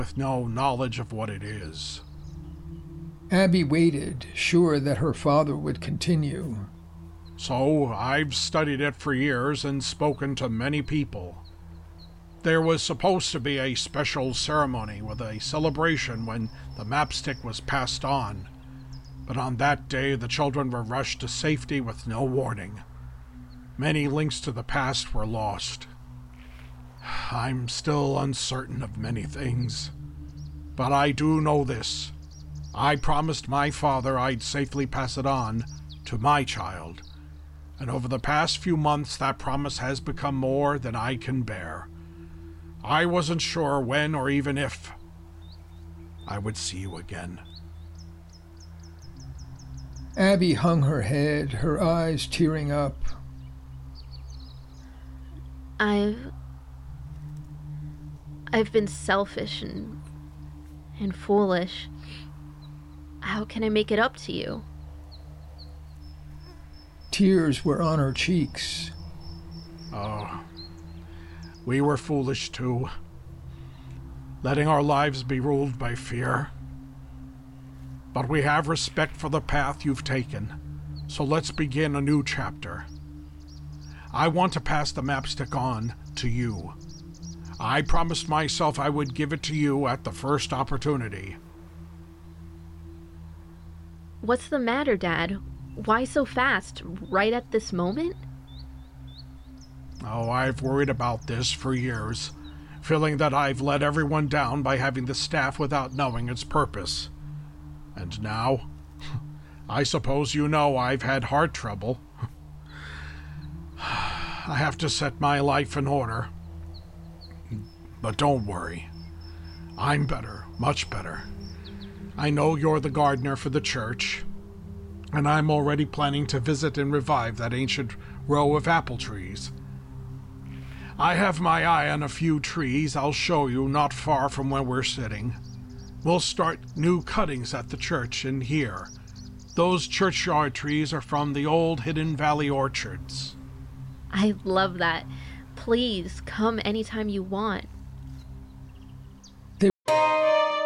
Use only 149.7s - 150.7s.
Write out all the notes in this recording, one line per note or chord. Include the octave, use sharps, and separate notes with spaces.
D#4 C5
D5